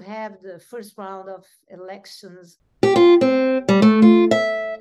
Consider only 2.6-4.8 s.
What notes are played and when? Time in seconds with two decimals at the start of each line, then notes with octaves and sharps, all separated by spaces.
2.83 G4
2.96 F4
3.21 C4
3.69 G3
3.82 A3
4.02 F4
4.31 E5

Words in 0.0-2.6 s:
have the first round of elections